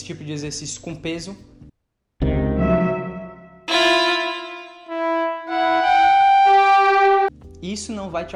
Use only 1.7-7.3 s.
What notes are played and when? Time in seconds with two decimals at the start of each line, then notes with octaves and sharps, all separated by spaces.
2.22 C#2 C3 D#3
2.55 F3 F#3 E5
3.68 E4 F4
4.89 E4
5.50 E4 F#5
5.83 G5
6.46 G4